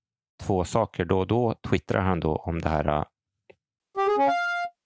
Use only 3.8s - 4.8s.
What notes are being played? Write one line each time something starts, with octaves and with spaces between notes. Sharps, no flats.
G4
G#4
C#4
F5